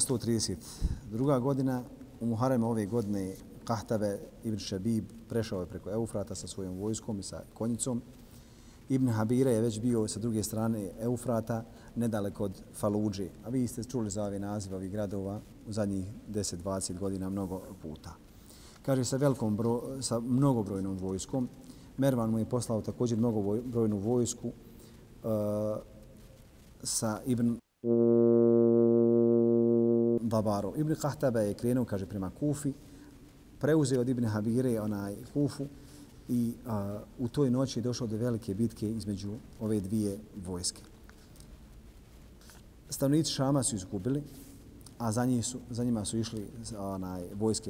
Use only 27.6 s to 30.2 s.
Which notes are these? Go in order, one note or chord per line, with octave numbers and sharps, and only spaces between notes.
A#2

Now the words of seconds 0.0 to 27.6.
132. godina. U Muharemu ove godine Kahtave ibn Šabib prešao je preko Eufrata sa svojom vojskom i sa konjicom. Ibn Habire je već bio sa druge strane Eufrata, nedaleko od Faluđe. A vi ste čuli za ove nazive ovih gradova u zadnjih 10-20 godina mnogo puta. Kaže sa velikom bro, sa mnogobrojnom vojskom. Mervan mu je poslao također mnogobrojnu vojsku. Uh, sa Ibn